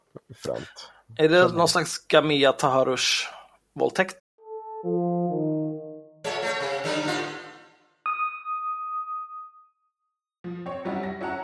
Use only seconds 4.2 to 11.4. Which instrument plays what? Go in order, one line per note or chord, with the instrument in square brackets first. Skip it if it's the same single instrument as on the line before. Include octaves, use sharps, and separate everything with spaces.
[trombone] A4
F3
D#3
[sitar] A#2 G#3 C#5
A3 C#5
C3
D3 G3 D#4
A2 B3 F4
[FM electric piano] D#6
[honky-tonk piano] F3
C4 C#5
F#3 G3 C#4 E4 F#4
A#6
C#4 E4 F#4 F#5 A5 A#5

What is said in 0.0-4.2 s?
det är fränt. Är det någon slags Gamea Taharush våldtäkt